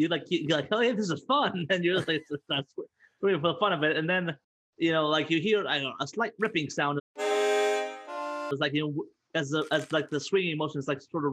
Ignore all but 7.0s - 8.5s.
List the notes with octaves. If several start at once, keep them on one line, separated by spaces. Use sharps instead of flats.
C4 D#4 G#4
D4 F4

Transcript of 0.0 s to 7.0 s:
You like you, you're like, oh yeah, this is fun, and you're like, that's really for the fun of it, and then you know, like you hear know, a slight ripping sound.